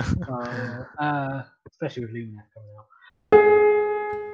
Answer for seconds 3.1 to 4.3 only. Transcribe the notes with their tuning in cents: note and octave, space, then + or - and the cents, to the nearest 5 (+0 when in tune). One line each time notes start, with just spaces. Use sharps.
G#4 +15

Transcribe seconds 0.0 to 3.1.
uh, especially with Lumina coming out.